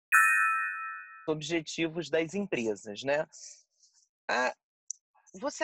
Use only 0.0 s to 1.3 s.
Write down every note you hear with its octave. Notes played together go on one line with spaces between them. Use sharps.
E6 F#6 G6 A6 A#6 D#7